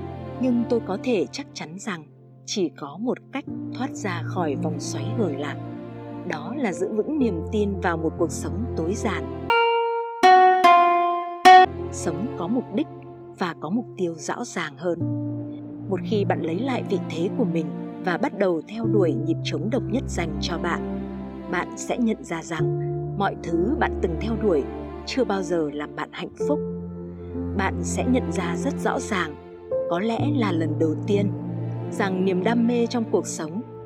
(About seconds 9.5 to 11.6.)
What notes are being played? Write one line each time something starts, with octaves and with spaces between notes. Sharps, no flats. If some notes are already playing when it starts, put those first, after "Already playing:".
Already playing: A#4
F#4
F4
F#4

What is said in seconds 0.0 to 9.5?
Nhưng tôi có thể chắc chắn rằng chỉ có một cách thoát ra khỏi vòng xoáy hưởng lạc đó là giữ vững niềm tin vào một cuộc sống tối giản,